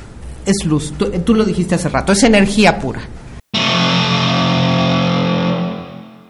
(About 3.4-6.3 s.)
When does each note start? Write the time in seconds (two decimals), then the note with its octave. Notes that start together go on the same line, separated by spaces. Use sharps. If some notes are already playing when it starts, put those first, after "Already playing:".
3.54 F3 A3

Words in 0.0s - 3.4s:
es luz. tú lo dijiste hace rato, es energía pura.